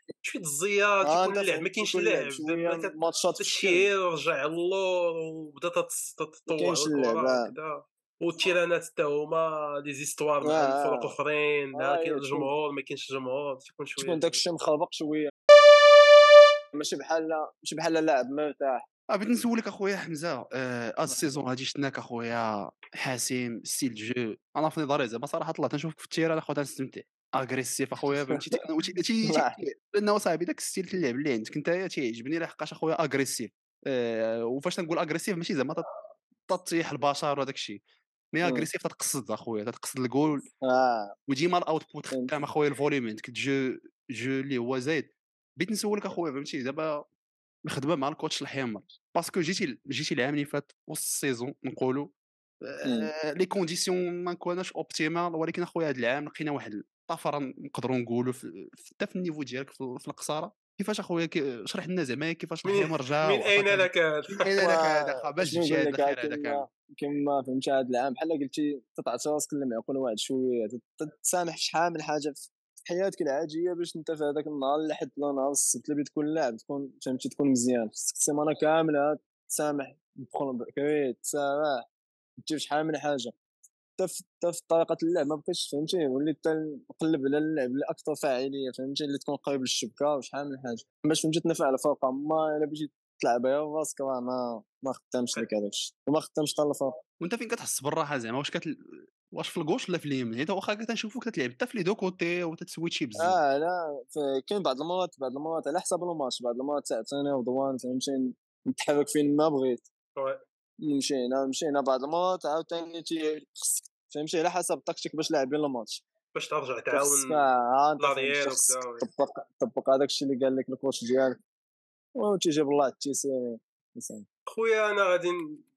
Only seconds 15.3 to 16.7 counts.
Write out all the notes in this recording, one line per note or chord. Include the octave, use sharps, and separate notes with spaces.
D5